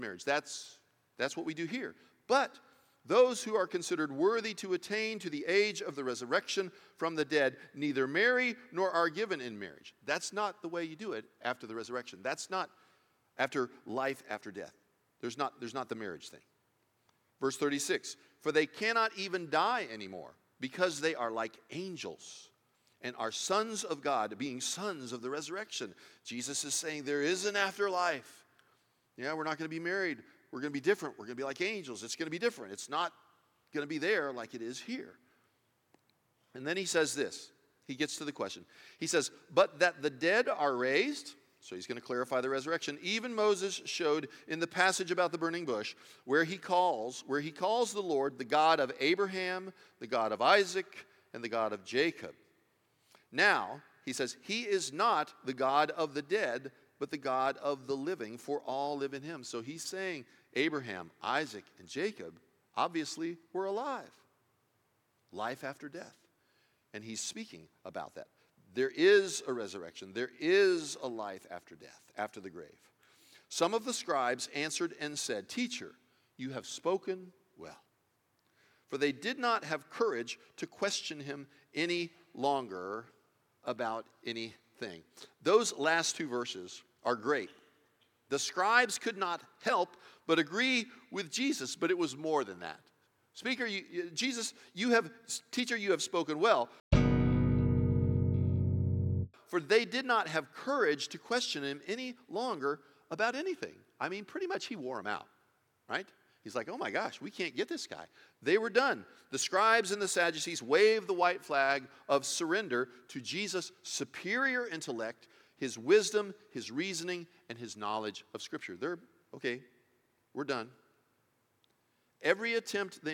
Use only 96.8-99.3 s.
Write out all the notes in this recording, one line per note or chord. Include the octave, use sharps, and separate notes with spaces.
F#1 B2 D#3 B3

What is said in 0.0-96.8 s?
marriage. That's, that's what we do here. But those who are considered worthy to attain to the age of the resurrection from the dead neither marry nor are given in marriage. That's not the way you do it after the resurrection. That's not after life after death. There's not, there's not the marriage thing. Verse 36 For they cannot even die anymore because they are like angels and are sons of God, being sons of the resurrection. Jesus is saying there is an afterlife. Yeah, we're not going to be married. We're going to be different. We're going to be like angels. It's going to be different. It's not going to be there like it is here. And then he says this. He gets to the question. He says, But that the dead are raised, so he's going to clarify the resurrection. Even Moses showed in the passage about the burning bush where he calls, where he calls the Lord the God of Abraham, the God of Isaac, and the God of Jacob. Now, he says, he is not the God of the dead, but the God of the living, for all live in him. So he's saying Abraham, Isaac, and Jacob obviously were alive. Life after death. And he's speaking about that. There is a resurrection, there is a life after death, after the grave. Some of the scribes answered and said, Teacher, you have spoken well. For they did not have courage to question him any longer about anything. Those last two verses are great. The scribes could not help but agree with Jesus, but it was more than that. Speaker, you, Jesus, you have, teacher, you have spoken well,